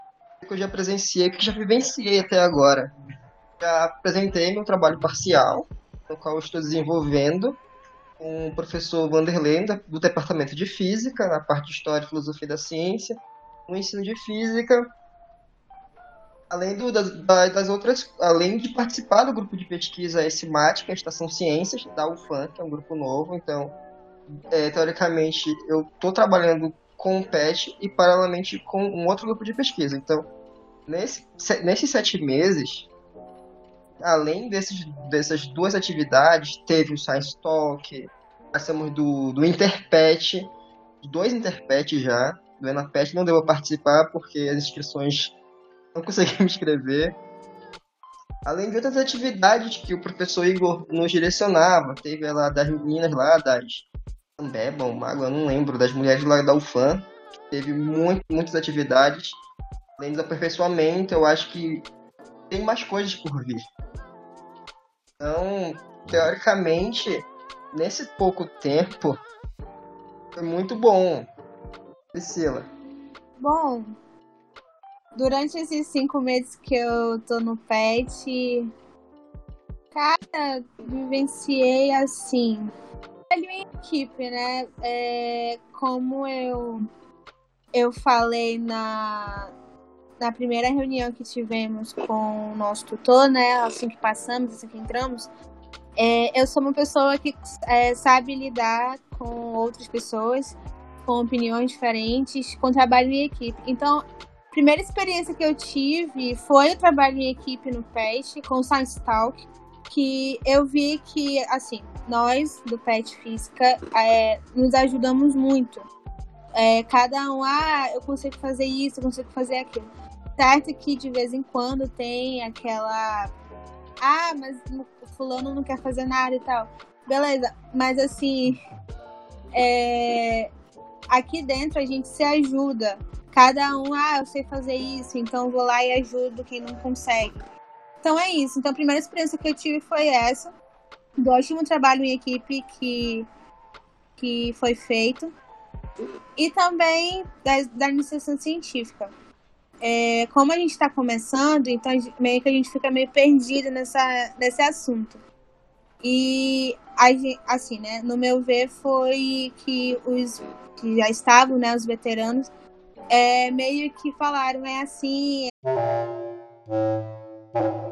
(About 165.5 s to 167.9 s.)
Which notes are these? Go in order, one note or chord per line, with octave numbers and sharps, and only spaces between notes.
C3
A#2
A2
A#2
A2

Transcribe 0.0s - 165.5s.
que eu já presenciei, que já vivenciei até agora. Já apresentei meu trabalho parcial, no qual estou desenvolvendo com o professor Vanderlei, do Departamento de Física, na parte de História e Filosofia da Ciência, no ensino de Física, além do, das, das, outras, além de participar do grupo de pesquisa SMAT, que é a Estação Ciências, da UFAM, que é um grupo novo, então, é, teoricamente, eu estou trabalhando com o PET e, paralelamente, com um outro grupo de pesquisa. Então, nesse, nesses sete meses, além desses, dessas duas atividades, teve o Science Talk, passamos do, do Interpet, dois Interpet já, do Enapet não deu a participar porque as inscrições não consegui me inscrever. Além de outras atividades que o professor Igor nos direcionava, teve lá das meninas lá, das Bebam, Mago, eu não lembro, das mulheres lá da UFAM, teve muito, muitas atividades. Além do aperfeiçoamento, eu acho que tem mais coisas por vir. Então, teoricamente, nesse pouco tempo, foi muito bom. Priscila. Bom, durante esses cinco meses que eu tô no PET, cara, vivenciei assim. A minha equipe, né? É, como eu, eu falei na, na primeira reunião que tivemos com o nosso tutor, né? Assim que passamos, assim que entramos, é, eu sou uma pessoa que é, sabe lidar com outras pessoas, com opiniões diferentes, com trabalho em equipe. Então, a primeira experiência que eu tive foi o trabalho em equipe no PET, com o Science Talk, que eu vi que, assim, nós do PET Física é, nos ajudamos muito. É, cada um, ah, eu consigo fazer isso, eu consigo fazer aquilo certo que de vez em quando tem aquela. Ah, mas fulano não quer fazer nada e tal. Beleza, mas assim. É... Aqui dentro a gente se ajuda. Cada um, ah, eu sei fazer isso, então vou lá e ajudo quem não consegue. Então é isso. Então a primeira experiência que eu tive foi essa. Do ótimo trabalho em equipe que, que foi feito. E também da, da iniciação científica é, como a gente está começando, então meio que a gente fica meio perdido nessa, nesse assunto. E assim, né, no meu ver foi que os que já estavam, né, os veteranos, é, meio que falaram é assim,